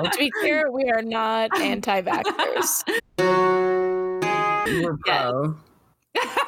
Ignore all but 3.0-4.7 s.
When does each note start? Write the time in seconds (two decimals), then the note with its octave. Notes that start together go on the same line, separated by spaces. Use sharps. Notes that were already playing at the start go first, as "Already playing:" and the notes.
3.18 F#3 F#4
4.22 G#3 G#4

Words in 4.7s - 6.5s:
We're pro.